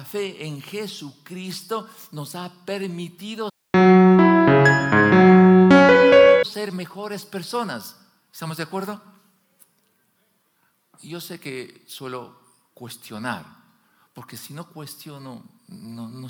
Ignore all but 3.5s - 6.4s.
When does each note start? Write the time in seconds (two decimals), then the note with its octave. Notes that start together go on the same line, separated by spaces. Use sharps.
3.74 F#3
4.19 E4
4.47 C#3
4.65 G#6
4.92 G#2
5.12 F#3
5.71 C#4
5.89 B4
6.12 C#5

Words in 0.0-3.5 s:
fe en Jesucristo nos ha permitido